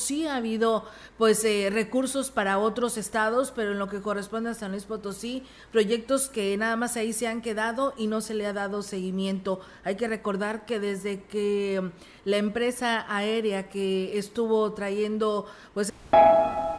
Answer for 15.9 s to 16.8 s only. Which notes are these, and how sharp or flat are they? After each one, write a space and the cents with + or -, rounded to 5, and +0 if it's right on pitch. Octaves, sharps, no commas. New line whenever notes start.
E5 +0 G#5 +0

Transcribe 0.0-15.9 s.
Sí ha habido pues eh, recursos para otros estados pero en lo que corresponde a San Luis Potosí proyectos que nada más ahí se han quedado y no se le ha dado seguimiento. Hay que recordar que desde que la empresa aérea que estuvo trayendo pues